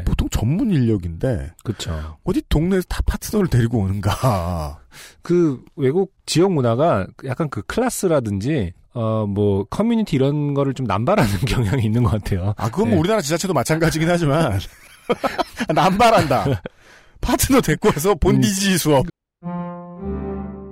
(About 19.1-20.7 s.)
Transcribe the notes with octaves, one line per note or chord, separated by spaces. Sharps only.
F3
D2 C3 G3